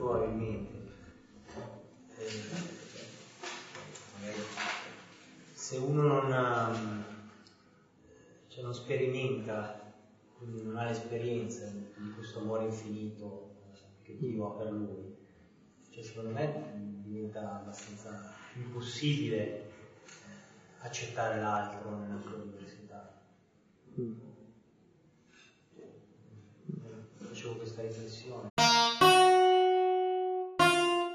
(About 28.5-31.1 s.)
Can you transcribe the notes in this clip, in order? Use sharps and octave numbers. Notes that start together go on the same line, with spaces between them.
A#3
F#4
F4